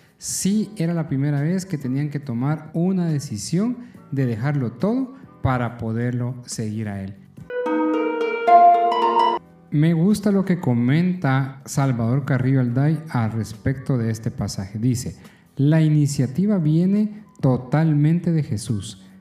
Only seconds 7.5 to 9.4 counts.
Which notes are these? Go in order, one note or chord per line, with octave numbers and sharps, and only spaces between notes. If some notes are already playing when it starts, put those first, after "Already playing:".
Already playing: B4
D#4
A#4
A#4
F4 F5
A#4
B5
F4 A#5
B5